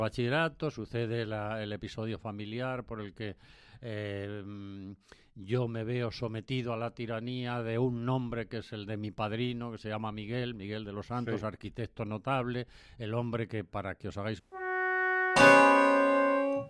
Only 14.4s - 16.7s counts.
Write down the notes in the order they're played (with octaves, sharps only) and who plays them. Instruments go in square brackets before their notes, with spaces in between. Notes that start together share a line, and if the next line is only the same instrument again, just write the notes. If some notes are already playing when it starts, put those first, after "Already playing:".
[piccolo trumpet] F#4
[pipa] F#3 G#3 B3 [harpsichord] C#4 G4 [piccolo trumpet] C5